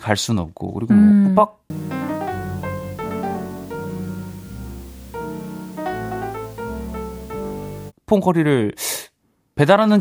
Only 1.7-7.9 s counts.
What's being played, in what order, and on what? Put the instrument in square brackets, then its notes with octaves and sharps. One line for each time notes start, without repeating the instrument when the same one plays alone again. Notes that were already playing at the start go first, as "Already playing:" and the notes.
Already playing: [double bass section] G2 D#3 F#3
[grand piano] C4
D4
D#4
G4
[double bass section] G1 F#2 D3 [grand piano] F#4
[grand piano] C5
[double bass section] F#1 F#2 D3 A3 [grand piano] A4
[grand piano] A4
G4
F#4
[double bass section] G1 G2 D#3 F#3 [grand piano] A#4
[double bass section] C2 A#2 G3
[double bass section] F#2 D#3 F#3 A3 [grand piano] A#4
[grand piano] D#4
[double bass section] A1 A2 A3 C4 [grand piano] F#4
[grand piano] F#4
G4
A4
[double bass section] C2 C3 F#3 A3 [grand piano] A#4
[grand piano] A4
[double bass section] G1 G2 D3 G3 [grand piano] A4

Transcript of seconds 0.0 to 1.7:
갈 수는 없고, 그리고 음. 뭐,